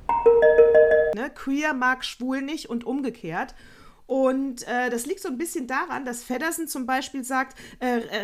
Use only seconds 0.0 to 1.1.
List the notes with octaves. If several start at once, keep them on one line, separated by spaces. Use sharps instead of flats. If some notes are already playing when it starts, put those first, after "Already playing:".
A#5
A#4
D#5
A#4
D#5
D#5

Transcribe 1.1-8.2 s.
Ne? Queer mag schwul nicht und umgekehrt. Und äh, das liegt so ein bisschen daran, dass Feddersen zum Beispiel sagt, äh, äh,